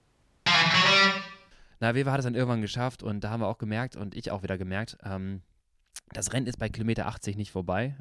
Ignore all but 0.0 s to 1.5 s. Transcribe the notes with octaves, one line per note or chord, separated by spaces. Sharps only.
F3
E3
F#3
G3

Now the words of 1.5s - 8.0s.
Na, Weber hat es dann irgendwann geschafft und da haben wir auch gemerkt und ich auch wieder gemerkt, ähm, das Rennen ist bei Kilometer 80 nicht vorbei.